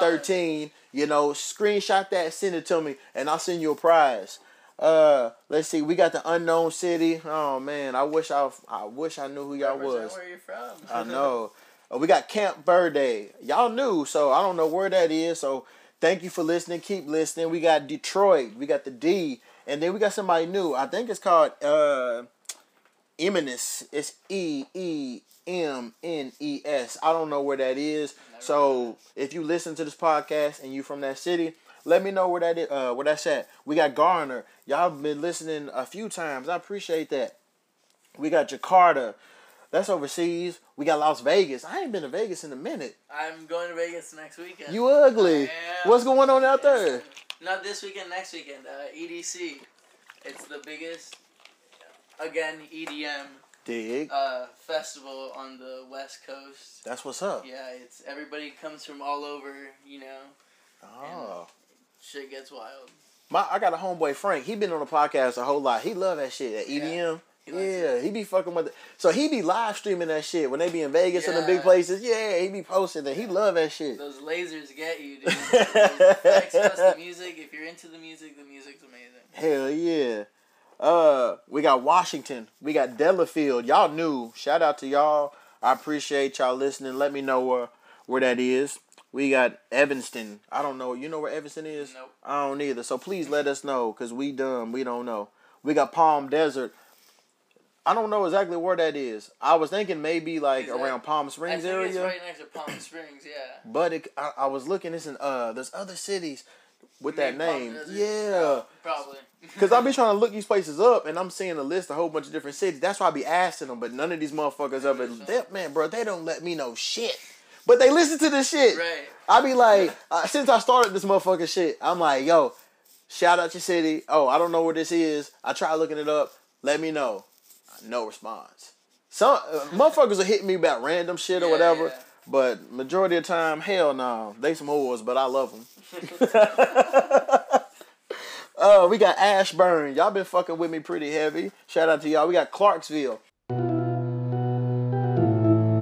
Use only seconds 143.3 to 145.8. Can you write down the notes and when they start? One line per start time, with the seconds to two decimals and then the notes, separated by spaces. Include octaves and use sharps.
143.50 B2 F#4
143.59 F4
143.69 E4
143.79 F4
144.32 F#4
144.92 G4
145.04 F#4
145.17 A2 E3 F4
145.44 E4